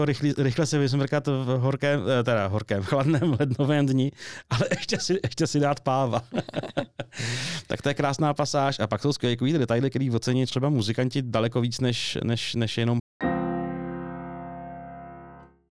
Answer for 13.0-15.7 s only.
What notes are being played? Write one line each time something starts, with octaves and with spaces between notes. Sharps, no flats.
C#2 F3 C4 A#6